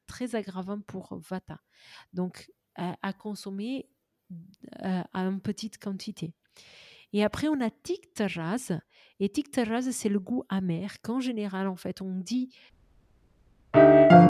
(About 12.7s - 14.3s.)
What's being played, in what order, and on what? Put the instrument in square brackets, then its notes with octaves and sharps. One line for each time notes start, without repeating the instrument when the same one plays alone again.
[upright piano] D2 D#4 G4 [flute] E5
[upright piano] G1 F5 [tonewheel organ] F3